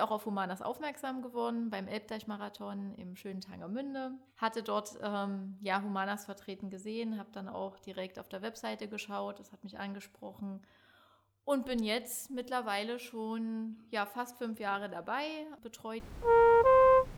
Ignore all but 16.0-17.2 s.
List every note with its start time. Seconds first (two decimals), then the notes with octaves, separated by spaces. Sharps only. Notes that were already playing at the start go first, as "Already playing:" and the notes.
16.25 A#4
16.64 C5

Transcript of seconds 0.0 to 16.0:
auch auf Humanas aufmerksam geworden beim Elbdeich-Marathon im schönen Tangermünde. Hatte dort ähm, ja, Humanas vertreten gesehen, habe dann auch direkt auf der Webseite geschaut, das hat mich angesprochen und bin jetzt mittlerweile schon ja, fast fünf Jahre dabei, betreue